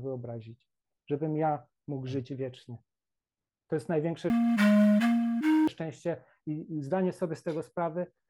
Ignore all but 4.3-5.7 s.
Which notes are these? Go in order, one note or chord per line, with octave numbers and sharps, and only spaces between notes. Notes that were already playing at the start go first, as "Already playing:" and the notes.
Already playing: A#3
G#3
A#3
D#4